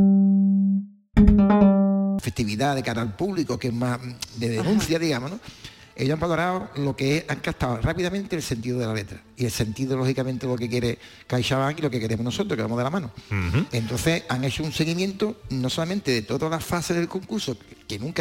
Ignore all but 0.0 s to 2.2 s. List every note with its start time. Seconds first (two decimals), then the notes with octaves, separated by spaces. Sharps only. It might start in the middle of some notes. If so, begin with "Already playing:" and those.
Already playing: G3
1.17 G#3
1.27 G#3
1.38 G3
1.50 G#3
1.61 G3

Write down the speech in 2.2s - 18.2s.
festividad de cara al público, que es más mm, de denuncia, digamos, ¿no? Ellos han valorado lo que es, han captado rápidamente el sentido de la letra y el sentido, lógicamente, lo que quiere CaixaBank y lo que queremos nosotros, que vamos de la mano. Entonces han hecho un seguimiento no solamente de todas las fases del concurso, que, nunca